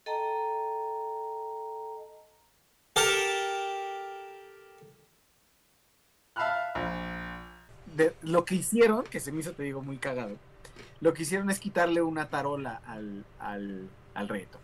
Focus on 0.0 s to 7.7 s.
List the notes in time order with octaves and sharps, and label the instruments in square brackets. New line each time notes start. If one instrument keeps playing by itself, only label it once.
[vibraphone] A4 D#5 G5 A5 A#5
[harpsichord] G4 A4 A#4 A5
[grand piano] E5 F5 A5 B5 F6 F#6
A#1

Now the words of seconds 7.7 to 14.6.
de lo que hicieron, que se me hizo, te digo, muy cagado. Lo que hicieron es quitarle una tarola al, al, al reggaetón.